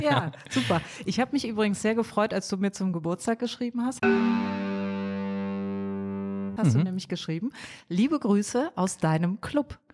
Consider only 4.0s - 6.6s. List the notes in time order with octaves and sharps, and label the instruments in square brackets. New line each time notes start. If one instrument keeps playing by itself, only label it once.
[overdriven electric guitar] G2 [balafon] A#3 G4